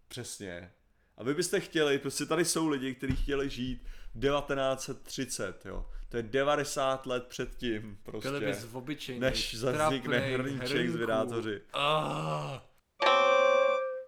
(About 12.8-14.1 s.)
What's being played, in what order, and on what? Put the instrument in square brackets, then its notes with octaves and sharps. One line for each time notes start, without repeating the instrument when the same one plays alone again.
[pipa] B2 C4 [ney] C5 [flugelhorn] C#5 [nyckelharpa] D6